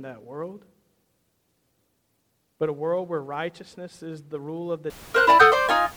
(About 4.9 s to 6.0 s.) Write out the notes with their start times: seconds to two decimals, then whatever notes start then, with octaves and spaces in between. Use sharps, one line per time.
5.14 A#4 C5 F#6
5.27 E4 D5 G#5 A5
5.39 A4 F#5 D#6 G6
5.52 C5 D5 C6
5.69 D#4 F4 G#5